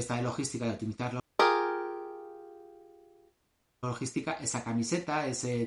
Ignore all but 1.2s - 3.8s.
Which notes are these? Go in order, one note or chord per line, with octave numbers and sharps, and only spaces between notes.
F4 G4 G#4 A#4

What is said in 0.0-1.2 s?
vista de logística, de optimizar la